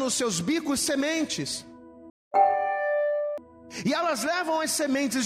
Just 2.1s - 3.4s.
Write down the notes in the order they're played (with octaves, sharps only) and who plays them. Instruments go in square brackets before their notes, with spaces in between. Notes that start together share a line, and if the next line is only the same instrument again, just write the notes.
[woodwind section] D5 [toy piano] F#5 G5